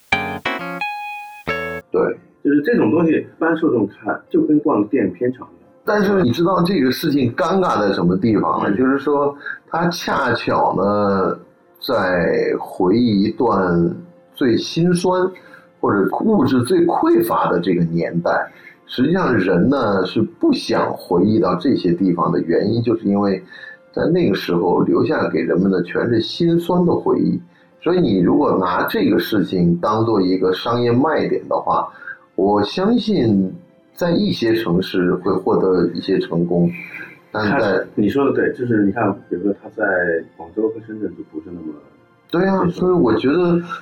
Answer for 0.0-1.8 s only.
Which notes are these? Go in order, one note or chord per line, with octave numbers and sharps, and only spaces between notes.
F#2 D3 A#3 G#4 G5
A#3 C4 C#4 E4 F#4
F3 C#4
G#5
E2 A4 C#5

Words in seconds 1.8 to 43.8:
对，就是这种东西，一般受众看就跟逛电影片场一样。但是你知道这个事情尴尬在什么地方呢？就是说，他恰巧呢，在回忆一段最心酸。或者物质最匮乏的这个年代，实际上人呢是不想回忆到这些地方的原因，就是因为在那个时候留下给人们的全是心酸的回忆。所以你如果拿这个事情当做一个商业卖点的话，我相信在一些城市会获得一些成功。但在你说的对，就是你看，比如说他在广州和深圳就不是那么。对啊，所以我觉得，